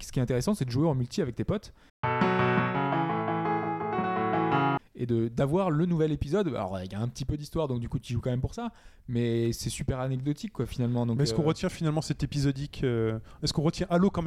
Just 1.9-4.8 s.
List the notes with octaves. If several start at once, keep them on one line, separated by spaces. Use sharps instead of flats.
B2 A4
F#3
B2
F#3
C#3
E3
A2
E3
A2 G#4
E3
A2 G#4
F#4
F#3
F#4
A2
E3
C#3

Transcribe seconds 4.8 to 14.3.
et de d'avoir le nouvel épisode. Alors, il y a un petit peu d'histoire, donc du coup, tu joues quand même pour ça. Mais c'est super anecdotique, quoi, finalement. Donc, Mais est-ce qu'on euh, retient finalement cet épisodique euh, Est-ce qu'on retient Halo comme